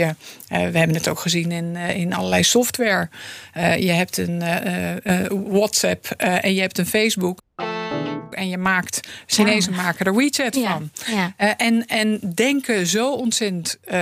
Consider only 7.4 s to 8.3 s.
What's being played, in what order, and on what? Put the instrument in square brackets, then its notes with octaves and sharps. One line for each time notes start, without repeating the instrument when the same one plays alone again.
[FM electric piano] F3 A4 [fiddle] A3 [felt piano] G5 E6
[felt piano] B2 D#3 E3 [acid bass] D4 [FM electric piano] G#4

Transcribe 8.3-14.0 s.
En je maakt. Chinezen ja. maken er WeChat ja. van. Ja. en, en denken zo ontzettend